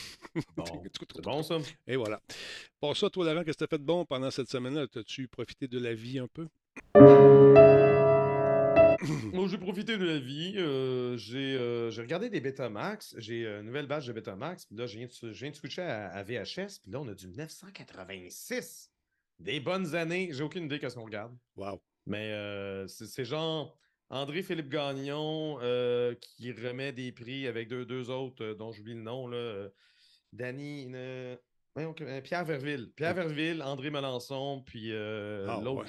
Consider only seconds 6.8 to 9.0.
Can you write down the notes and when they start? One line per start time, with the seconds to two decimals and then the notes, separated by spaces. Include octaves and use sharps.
6.95 C#3 G#3 D5
7.56 E5
8.76 E5